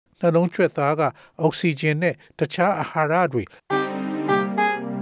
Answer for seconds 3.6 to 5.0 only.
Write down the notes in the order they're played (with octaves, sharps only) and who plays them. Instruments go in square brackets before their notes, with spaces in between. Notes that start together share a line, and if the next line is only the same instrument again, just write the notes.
[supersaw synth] D3 G3 C4 D#4 [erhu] G4
[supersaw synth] C3 G3 A#3 [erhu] G4
[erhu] G#4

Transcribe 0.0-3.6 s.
နှလုံးကျွတ်သားကအောက်ဆီဂျင်နဲ့တခြားအာဟာရတွေ